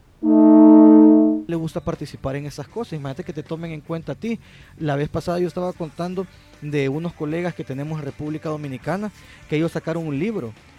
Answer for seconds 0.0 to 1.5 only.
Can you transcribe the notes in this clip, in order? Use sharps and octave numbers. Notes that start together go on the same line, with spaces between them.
A3 D#4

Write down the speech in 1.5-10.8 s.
le gusta participar en esas cosas. Imagínate que te tomen en cuenta a ti. La vez pasada yo estaba contando de unos colegas que tenemos en República Dominicana que ellos sacaron un libro.